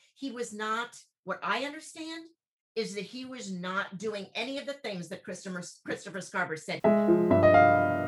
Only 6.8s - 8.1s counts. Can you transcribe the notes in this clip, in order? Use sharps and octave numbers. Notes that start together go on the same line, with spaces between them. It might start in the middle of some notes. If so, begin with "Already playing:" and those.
G#3 E5
F3
G2 E5
D#5
F5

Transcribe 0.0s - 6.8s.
He was not, what I understand is that he was not doing any of the things that Christopher, Christopher Scarver said